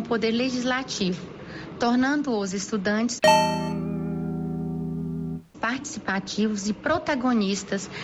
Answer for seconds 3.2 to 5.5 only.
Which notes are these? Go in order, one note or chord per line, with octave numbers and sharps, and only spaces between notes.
E2 G3 D#5 A5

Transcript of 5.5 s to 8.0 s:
participativos e protagonistas